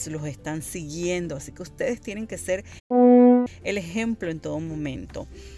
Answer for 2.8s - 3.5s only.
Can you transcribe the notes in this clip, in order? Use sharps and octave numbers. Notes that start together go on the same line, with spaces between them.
B3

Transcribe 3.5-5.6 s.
el ejemplo en todo momento.